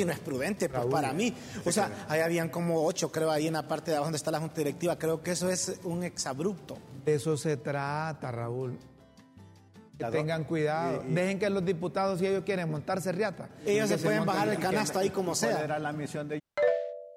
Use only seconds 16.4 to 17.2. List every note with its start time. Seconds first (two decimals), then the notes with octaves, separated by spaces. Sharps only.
16.57 D5
16.62 B4
16.68 E5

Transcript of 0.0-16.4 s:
no es prudente, pues, para mí. O sea, ahí habían como ocho, creo, ahí en la parte de abajo donde está la Junta Directiva. Creo que eso es un exabrupto. De eso se trata, Raúl. Que tengan cuidado. Dejen que los diputados, si ellos quieren montarse riata. Ellos se, pueden bajar el canasto ahí como sea. ¿Cuál era la misión de